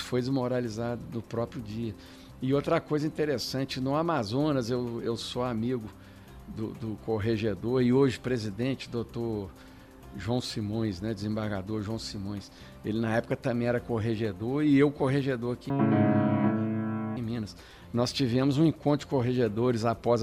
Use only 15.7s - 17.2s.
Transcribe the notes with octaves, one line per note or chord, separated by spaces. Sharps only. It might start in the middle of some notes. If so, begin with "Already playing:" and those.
Already playing: C#3
A2
G#2
A2